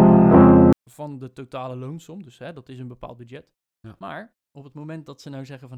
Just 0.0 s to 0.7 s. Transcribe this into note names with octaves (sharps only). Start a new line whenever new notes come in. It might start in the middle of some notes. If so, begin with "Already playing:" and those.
Already playing: C#2 C3 F3 G#3
F2 C#3 F3 G#3 C4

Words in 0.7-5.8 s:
van de totale loonsom. Dus hè, dat is een bepaald budget. Ja. Maar op het moment dat ze nou zeggen van...